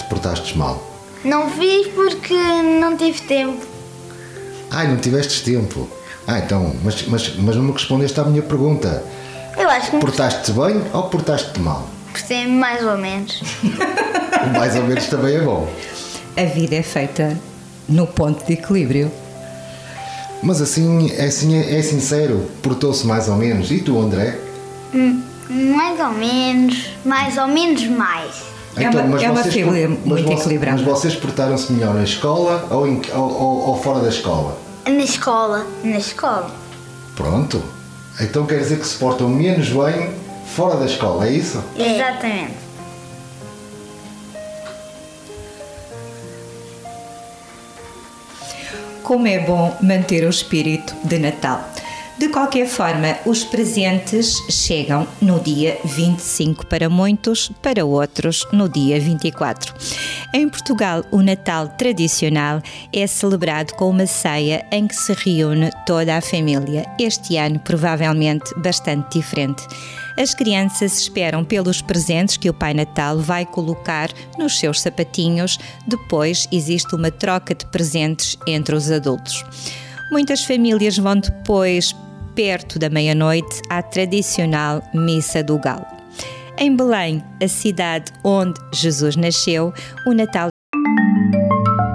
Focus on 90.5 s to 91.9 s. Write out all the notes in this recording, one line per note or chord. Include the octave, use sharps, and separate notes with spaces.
D4
A3
G3
G#2
D5
A2
E6
D2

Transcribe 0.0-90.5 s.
te portaste mal? Não fiz porque não tive tempo. Ai, não tiveste tempo. Ah, então, mas, mas, mas não me respondeste à minha pergunta. Eu acho que. Portaste-te bem ou portaste-te mal? Portei-me mais ou menos. mais ou menos também é bom. A vida é feita no ponto de equilíbrio. Mas assim, é assim é, sincero, portou-se mais ou menos. E tu, André? Hum, mais ou menos, mais ou menos mais. É então, uma, é uma família muito vocês, equilibrada. Mas vocês portaram-se melhor na escola ou, em, ou, ou, ou, fora da escola? Na escola, na escola. Pronto. Então quer dizer que se portam menos bem fora da escola, é isso? Exatamente. Como é bom manter o espírito de Natal. De qualquer forma, os presentes chegam no dia 25 para muitos, para outros no dia 24. Em Portugal, o Natal tradicional é celebrado com uma ceia em que se reúne toda a família. Este ano, provavelmente, bastante diferente. As crianças esperam pelos presentes que o Pai Natal vai colocar nos seus sapatinhos. Depois existe uma troca de presentes entre os adultos. Muitas famílias vão depois perto da meia-noite, à tradicional Missa do Galo. Em Belém, a cidade onde Jesus nasceu, o Natal